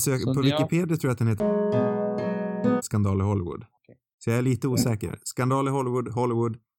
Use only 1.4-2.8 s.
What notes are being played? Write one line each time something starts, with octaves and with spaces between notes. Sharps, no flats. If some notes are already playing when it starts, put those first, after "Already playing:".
Already playing: F#3 G#3
B2
F#3
B3